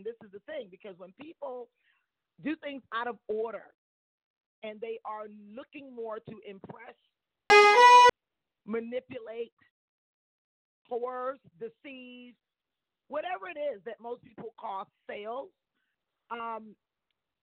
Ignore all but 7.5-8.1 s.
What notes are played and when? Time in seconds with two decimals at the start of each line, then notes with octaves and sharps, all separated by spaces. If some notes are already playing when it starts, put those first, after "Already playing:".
Already playing: G#4
7.76 B4